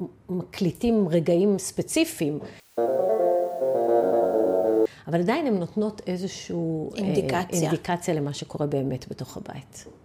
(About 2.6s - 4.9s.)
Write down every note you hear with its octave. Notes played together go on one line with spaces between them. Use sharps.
A#2
C3
F#3
A3
F3
C3
A#2
A#2
F#2
A#2
F#2
A2
F#2
A2